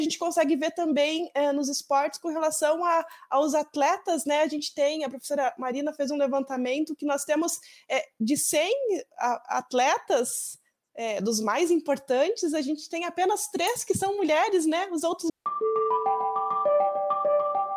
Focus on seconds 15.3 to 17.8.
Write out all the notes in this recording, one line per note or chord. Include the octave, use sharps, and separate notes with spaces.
D6
A4
D6
B5
G5
G5
D6
D6
D5
G5
D5
D6
D5
D6
G5